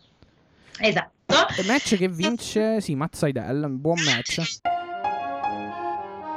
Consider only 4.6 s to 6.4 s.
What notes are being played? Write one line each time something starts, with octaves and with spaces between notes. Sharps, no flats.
F4 F5
G3
G#5
C#4
G#2 G#5
F4
G3
D#4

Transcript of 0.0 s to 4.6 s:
Esatto. E match che vince, sì, Mazzaidel, un buon match.